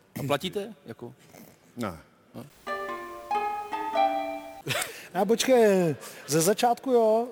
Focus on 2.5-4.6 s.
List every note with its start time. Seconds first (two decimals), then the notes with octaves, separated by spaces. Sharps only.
2.67 G4 D5
2.88 F4
3.31 G#4 G#5
3.72 D#4 G#4 A5
3.93 D4 E5 G5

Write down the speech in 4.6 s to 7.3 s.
A počkej, ze začátku jo.